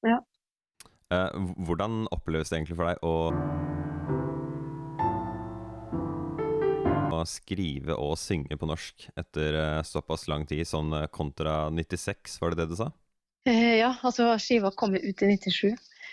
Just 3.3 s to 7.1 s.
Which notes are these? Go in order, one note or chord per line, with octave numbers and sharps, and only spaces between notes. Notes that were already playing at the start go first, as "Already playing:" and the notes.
Already playing: F1 E2 D3 F3
D2 C3 E3
B1 A2 F3 A5
G1 F2 E3
A4
G4
A1 G2 D3 F3 F4